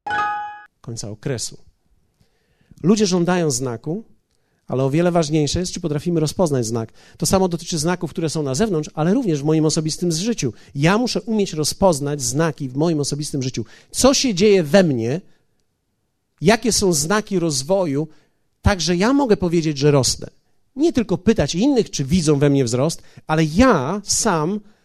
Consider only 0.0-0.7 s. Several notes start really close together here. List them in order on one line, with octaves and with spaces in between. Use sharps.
G#5 F#6 G#6 D#6